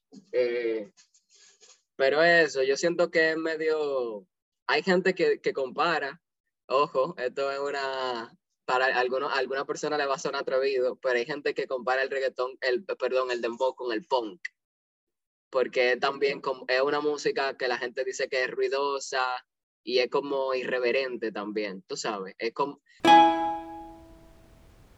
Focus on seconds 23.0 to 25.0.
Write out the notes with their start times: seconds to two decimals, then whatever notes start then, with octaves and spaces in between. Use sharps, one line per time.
23.05 E4 G#5